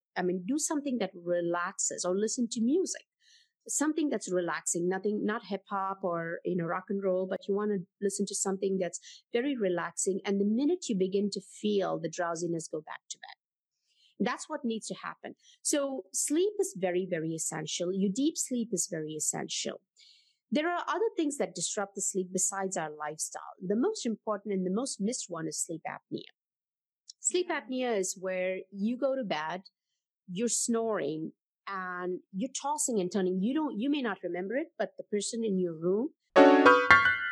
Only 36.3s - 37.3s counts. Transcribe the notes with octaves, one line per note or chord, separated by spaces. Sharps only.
C#4 D4 F#4 A4 C#5 D#5
B4 C#6 D#6 F6 G6
C#6 F6 G6 A6 B6 C7
F#6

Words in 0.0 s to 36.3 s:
I mean, do something that relaxes or listen to music something that's relaxing, nothing, not hip hop or, you know, rock and roll, but you want to listen to something that's very relaxing. And the minute you begin to feel the drowsiness, go back to bed. That's what needs to happen. So sleep is very, very essential. Your deep sleep is very essential. There are other things that disrupt the sleep besides our lifestyle. The most important and the most missed one is sleep apnea. Sleep apnea is where you go to bed, you're snoring, and you're tossing and turning. You don't, you may not remember it, but the person in your room